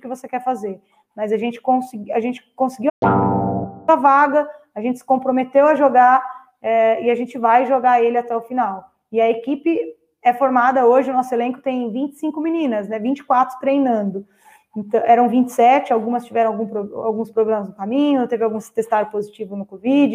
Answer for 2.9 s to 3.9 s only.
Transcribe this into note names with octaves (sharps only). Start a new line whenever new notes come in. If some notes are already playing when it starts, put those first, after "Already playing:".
B1 G2 A#3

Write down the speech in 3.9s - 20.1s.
a vaga, a gente se comprometeu a jogar é, e a gente vai jogar ele até o final. E a equipe é formada hoje, o nosso elenco tem 25 meninas, né, 24 treinando. Então, eram 27, algumas tiveram algum, alguns problemas no caminho, teve alguns que testaram positivo no Covid,